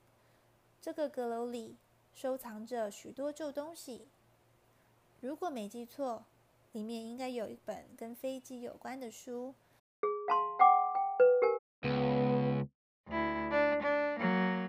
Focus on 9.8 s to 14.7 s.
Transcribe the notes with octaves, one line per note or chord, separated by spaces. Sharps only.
G#4
F5 A5 C6
F#5 G5 D6
G5
B4
G4 A#4 G#5
C#2 B3
D2 E4
D4
D4
F#3 A#3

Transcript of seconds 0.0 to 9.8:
这个阁楼里收藏着许多旧东西，如果没记错，里面应该有一本跟飞机有关的书，